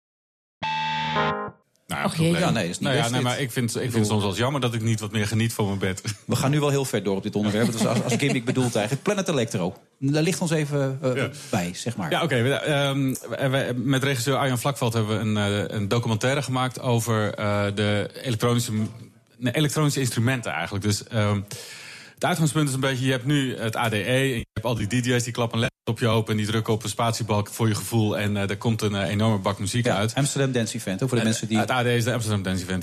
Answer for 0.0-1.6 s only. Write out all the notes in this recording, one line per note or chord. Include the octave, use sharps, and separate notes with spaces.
D#2 A5
G#3 C4 A#4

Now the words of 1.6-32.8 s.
Nou, Och, probleem. Ja, nee, is niet nou ja, nee, maar ik vind, ik vind het soms wel jammer dat ik niet wat meer geniet van mijn bed. We gaan nu wel heel ver door op dit onderwerp. Is als, als gimmick bedoeld eigenlijk. Planet Electro. Daar ligt ons even eh, Ja. bij, zeg maar. Ja, oké. ehm, met regisseur Arjan Vlakveld hebben we een, eh, een documentaire gemaakt over eh, de elektronische, elektronische instrumenten eigenlijk. Dus ehm, het uitgangspunt is een beetje, je hebt nu het ADE hebt al die DJ's die klappen een laptopje open en die drukken op een spatiebalk voor je gevoel en eh er komt een eh, enorme bak muziek Ja, uit. Amsterdam Dance Event. Ook voor de mensen die... Het AD is de Amsterdam Dance Event.